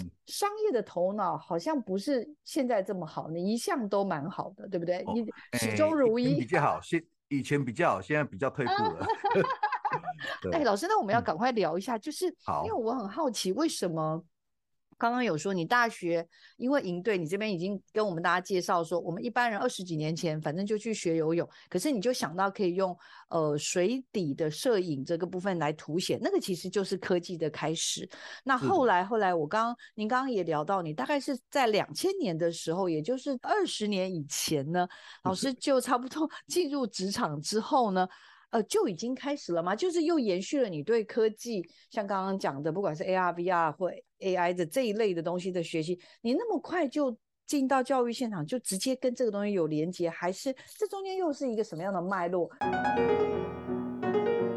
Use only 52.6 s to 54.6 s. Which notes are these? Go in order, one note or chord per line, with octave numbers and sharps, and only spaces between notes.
E2 B2 F#3 G#5
F#5
G#5
E2 B2 F#3 A#4
G#4
G#4
E2 B2 F#3
E2 B2 F#3
A#2 F#3 F#4
G#4
A#4
A#2 F#3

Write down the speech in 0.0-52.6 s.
商业的头脑好像不是现在这么好，你一向都蛮好的，对不对？哦、你始终如一，比较好，以前比较好，现在比较退步了。哎、欸，老师，那我们要赶快聊一下，嗯、就是因为我很好奇，为什么刚刚有说你大学因为营队，你这边已经跟我们大家介绍说，我们一般人二十几年前反正就去学游泳，可是你就想到可以用呃水底的摄影这个部分来凸显，那个其实就是科技的开始。那后来后来，我刚刚您刚刚也聊到，你大概是在两千年的时候，也就是二十年以前呢，老师就差不多进入职场之后呢。呃，就已经开始了吗？就是又延续了你对科技，像刚刚讲的，不管是 AR、VR 或 AI 的这一类的东西的学习，你那么快就进到教育现场，就直接跟这个东西有连接，还是这中间又是一个什么样的脉络？